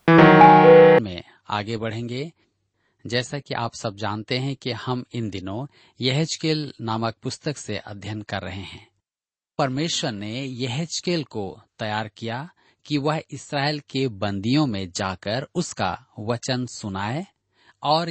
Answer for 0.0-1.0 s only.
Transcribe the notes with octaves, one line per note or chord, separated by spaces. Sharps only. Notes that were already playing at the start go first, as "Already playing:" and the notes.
E3
D#3 F#3 D#5
G#5
B4